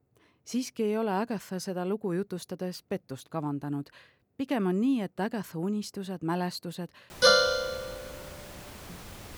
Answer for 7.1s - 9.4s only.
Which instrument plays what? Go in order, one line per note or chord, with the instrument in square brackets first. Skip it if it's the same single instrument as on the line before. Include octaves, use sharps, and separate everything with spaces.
[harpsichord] B4 C5 D5 F5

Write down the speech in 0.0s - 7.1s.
siiski ei ole Agatha seda lugu jutustades pettust kavandanud, pigem on nii, et Agatha unistused, mälestused